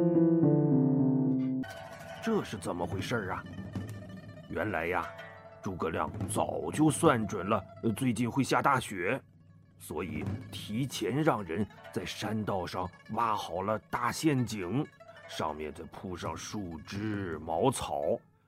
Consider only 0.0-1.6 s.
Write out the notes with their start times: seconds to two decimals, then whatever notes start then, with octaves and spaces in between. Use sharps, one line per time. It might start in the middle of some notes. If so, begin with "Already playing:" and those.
Already playing: E3 F3
0.15 E3
0.43 D3
0.71 C3
0.99 C3
1.27 C3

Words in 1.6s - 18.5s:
这是怎么回事啊？原来呀，诸葛亮早就算准了最近会下大雪，所以提前让人在山道上挖好了大陷阱，上面再铺上树枝、茅草。